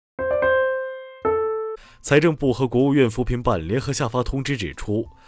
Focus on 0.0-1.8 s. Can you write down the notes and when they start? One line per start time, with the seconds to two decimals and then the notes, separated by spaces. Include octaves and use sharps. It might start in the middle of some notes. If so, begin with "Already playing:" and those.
0.19 C5
0.31 D5
0.42 C5
1.25 A4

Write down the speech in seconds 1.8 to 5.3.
财政部和国务院扶贫办联合下发通知，指出